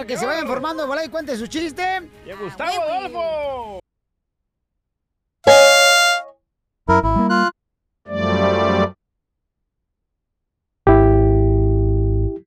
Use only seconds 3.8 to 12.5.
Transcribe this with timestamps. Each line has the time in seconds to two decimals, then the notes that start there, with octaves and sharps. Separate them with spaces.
5.47 C#5 D#5 F5 G#5
6.88 F#2 E4 A#4
7.03 G#1 E4
7.16 G3 A#3
7.29 F4 F#6
8.08 F#2 F3 G3 A3 D5
10.87 G#1 E4 G4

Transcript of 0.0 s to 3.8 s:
que se vayan formando de y cuente su chiste. ¡Y Gustavo Adolfo!